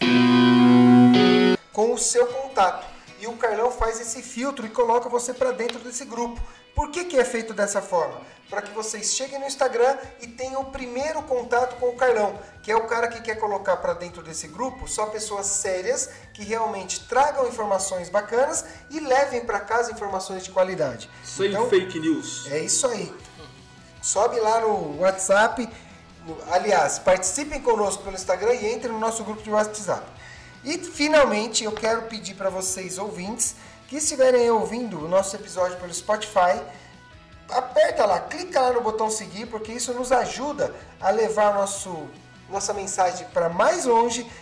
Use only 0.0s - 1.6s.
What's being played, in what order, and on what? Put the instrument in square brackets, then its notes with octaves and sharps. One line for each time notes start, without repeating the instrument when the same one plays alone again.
[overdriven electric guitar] B2 [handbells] F4
[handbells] F4
B3
B3
[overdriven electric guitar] F#3 [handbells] G#4